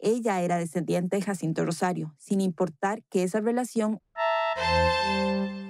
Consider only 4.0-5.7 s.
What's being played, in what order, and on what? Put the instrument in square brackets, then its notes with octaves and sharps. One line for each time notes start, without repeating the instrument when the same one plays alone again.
[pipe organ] E5 A5 A#5
[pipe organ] E2 [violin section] C5 A5
[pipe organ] G3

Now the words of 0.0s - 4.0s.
ella era descendiente de Jacinto Rosario, sin importar que esa relación